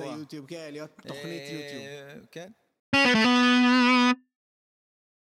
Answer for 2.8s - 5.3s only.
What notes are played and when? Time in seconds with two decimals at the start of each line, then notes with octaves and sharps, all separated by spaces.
2.94 C#4
3.05 B3
3.15 A3
3.24 B3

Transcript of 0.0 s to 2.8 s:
היוטיוב, כן, להיות תוכנית יוטיוב. כן,